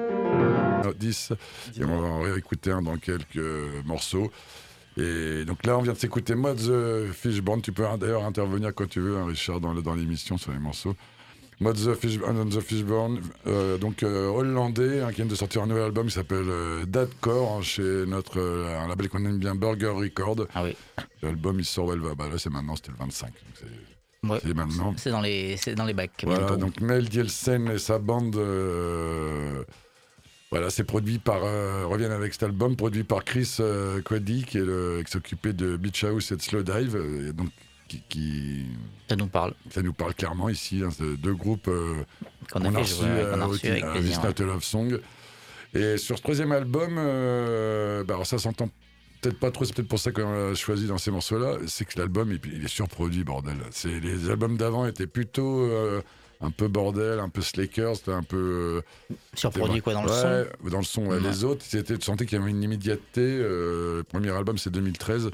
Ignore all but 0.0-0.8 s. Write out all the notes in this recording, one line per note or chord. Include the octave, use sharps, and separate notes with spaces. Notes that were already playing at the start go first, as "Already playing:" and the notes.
Already playing: A#3
G3
F3
C3
A#2
G2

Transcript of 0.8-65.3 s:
no- 10. Et on va en réécouter un dans quelques euh, morceaux. Et donc là, on vient de s'écouter Mod the Fishbone. Tu peux hein, d'ailleurs intervenir quand tu veux, hein, Richard, dans, dans l'émission sur les morceaux. Mod the, Fish, on the Fishbone, euh, donc euh, hollandais, hein, qui vient de sortir un nouvel album qui s'appelle euh, Dadcore, hein, chez notre euh, un label qu'on aime bien, Burger Record. Ah oui. L'album, il sort, elle va, bah là, c'est maintenant, c'était le 25. donc c'est- Ouais. c'est maintenant. C'est dans les, c'est dans les bacs. Voilà, bientôt. donc Mel Dielsen et sa bande. euh, voilà, c'est produit par. euh, reviennent avec cet album, produit par Chris euh, Quaddy, qui est le- qui s'occupait de Beach House et de Slow Dive. euh, et donc, qui, qui- Ça nous parle. ça nous parle clairement ici. hein, deux groupes euh, Qu'on a, reçus euh, à a Love Song. Et sur ce troisième album, euh, bah alors ça s'entend peut-être pas trop, c'est peut-être pour ça qu'on l'a choisi dans ces morceaux-là, c'est que l'album, il, il est surproduit, bordel. C'est, les albums d'avant étaient plutôt euh, un peu bordel, un peu slacker, c'était un peu... euh, Surproduit quoi dans le son Dans le son, ouais. Les autres, c'était, tu sentais qu'il y avait une immédiateté. euh, le premier album, c'est 2013.